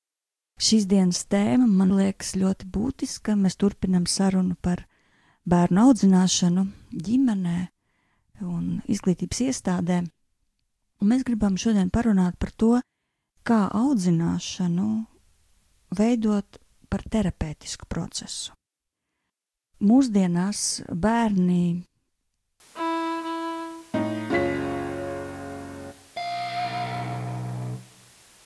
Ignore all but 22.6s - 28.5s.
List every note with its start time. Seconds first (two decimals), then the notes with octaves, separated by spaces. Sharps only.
22.77 E4
23.23 E4
23.94 A2 D#4
24.30 F#1 C#2 F4 C#5 B6
26.17 B1 F5